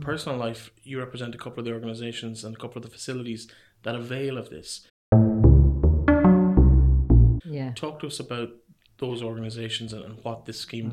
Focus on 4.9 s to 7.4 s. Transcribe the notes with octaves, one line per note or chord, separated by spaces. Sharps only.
A2
C#2
D#2
D4
F#3
C2
A#1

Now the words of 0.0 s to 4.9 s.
personal life, you represent a couple of the organisations and a couple of the facilities that avail of this.